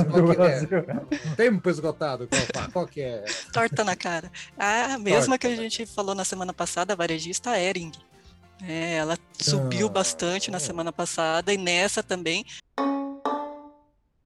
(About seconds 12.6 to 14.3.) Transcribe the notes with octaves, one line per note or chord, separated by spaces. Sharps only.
C#4
D4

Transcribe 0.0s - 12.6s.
qual que é? Tempo esgotado, qual, qual que é? Torta na cara. A mesma Torta. que a gente falou na semana passada, a varejista Ering. É, ela subiu ah, bastante na semana passada e nessa também,